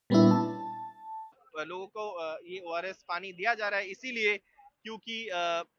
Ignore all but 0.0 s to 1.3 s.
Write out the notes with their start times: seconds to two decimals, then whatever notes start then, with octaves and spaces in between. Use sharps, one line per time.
0.10 A#2 G3 B3 C#4 D4 E4
0.31 A5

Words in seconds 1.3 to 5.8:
लोगों को ये ओ पानी दिया जा रहा है इसीलिए क्योंकि